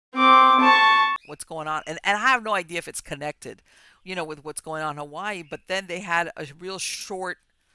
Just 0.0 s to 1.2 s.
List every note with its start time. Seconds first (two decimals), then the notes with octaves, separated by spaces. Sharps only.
0.15 C4 D6
0.60 A5 C#6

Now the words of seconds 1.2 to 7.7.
what's going on and, and I have no idea if it's connected you know with what's going on in Hawaii but then they had a real short